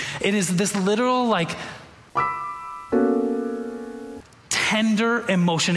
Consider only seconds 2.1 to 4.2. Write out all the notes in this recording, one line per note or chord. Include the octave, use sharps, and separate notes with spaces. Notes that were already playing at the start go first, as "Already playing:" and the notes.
B5 D6 E6 B6
A#3 B3 C#4 F#4 A4